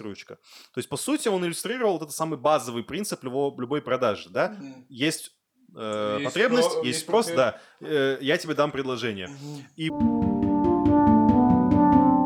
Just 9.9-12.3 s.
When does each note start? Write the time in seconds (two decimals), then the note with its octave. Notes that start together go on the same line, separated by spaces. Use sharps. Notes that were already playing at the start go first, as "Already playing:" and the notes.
Already playing: D4
10.00 A#3
10.22 G3
10.43 D4
10.64 F4
10.85 D4
11.07 A3
11.29 B3
11.50 F#3
11.71 D4
11.92 C4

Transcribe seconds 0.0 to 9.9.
ручка. То есть, по сути, он иллюстрировал вот этот самый базовый принцип любого, любой продажи, да? Мгм. Есть э, Есть потребность, про- есть спрос, да, э, я тебе дам предложение. Мгм. И